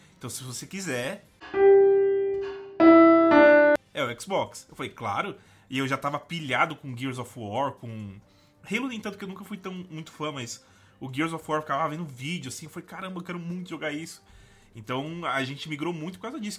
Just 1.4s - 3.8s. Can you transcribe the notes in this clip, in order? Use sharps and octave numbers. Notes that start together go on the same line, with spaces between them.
G4
E4
D4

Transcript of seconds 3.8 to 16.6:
é o Xbox. Eu falei, claro. E eu já tava pilhado com Gears of War, com. Halo, nem tanto que eu nunca fui tão muito fã, mas o Gears of War eu ficava vendo vídeo assim. Falei, caramba, eu quero muito jogar isso. Então a gente migrou muito por causa disso.